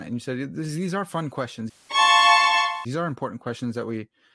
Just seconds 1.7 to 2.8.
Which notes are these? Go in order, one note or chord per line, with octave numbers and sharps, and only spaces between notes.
F5 A5 C6 C#6